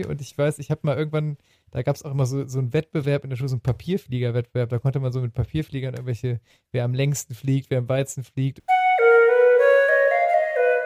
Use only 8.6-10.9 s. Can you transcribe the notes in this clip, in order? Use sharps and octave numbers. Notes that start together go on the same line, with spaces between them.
F#5
A#4
B4
C#5
D#5
F5
F5
D#5
B4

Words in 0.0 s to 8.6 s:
Und ich weiß, ich habe mal irgendwann, da gab es auch immer so, so einen Wettbewerb in der Schule, so einen Papierflieger-Wettbewerb. Da konnte man so mit Papierfliegern irgendwelche, wer am längsten fliegt, wer am weitesten fliegt